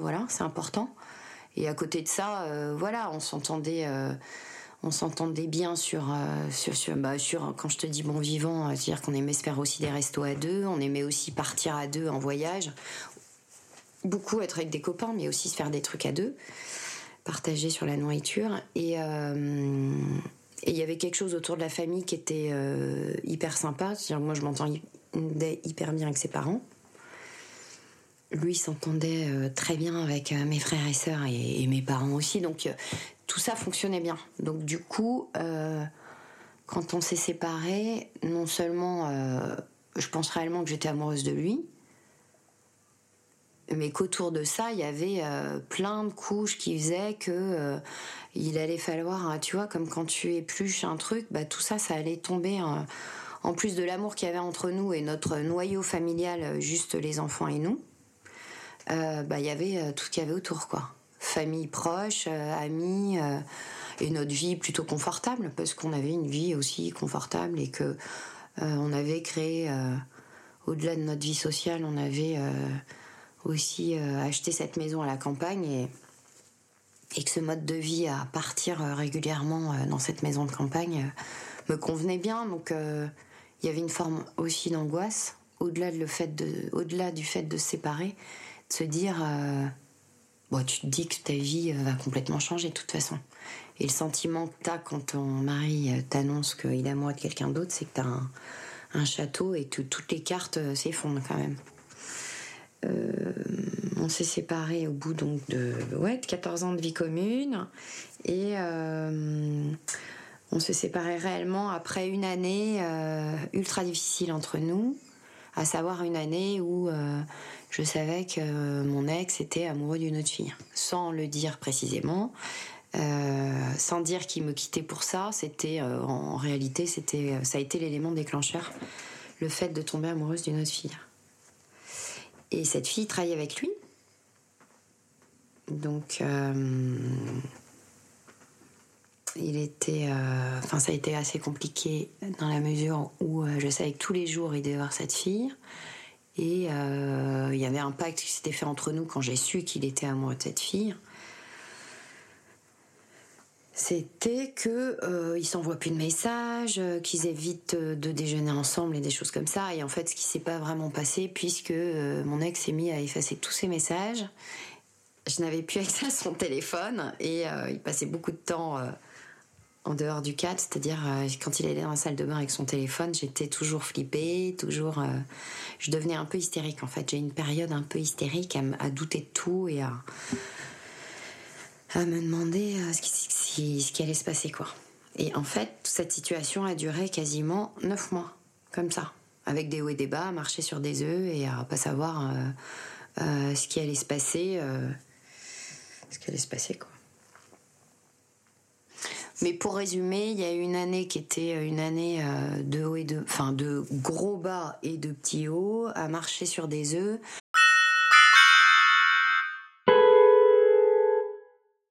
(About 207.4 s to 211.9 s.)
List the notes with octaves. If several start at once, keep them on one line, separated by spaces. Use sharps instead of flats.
E6 F#6 A#6 E7
D#6 E6 F#6 A6 C7 D7
C#6 F6 G6 C#7 F#7
G#4 A4 B4